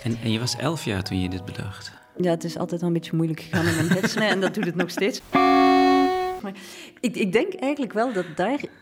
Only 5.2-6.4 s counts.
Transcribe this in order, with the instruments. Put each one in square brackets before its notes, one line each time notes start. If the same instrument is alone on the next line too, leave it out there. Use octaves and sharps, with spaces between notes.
[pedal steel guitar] C#4 F5 D6 [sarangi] F#4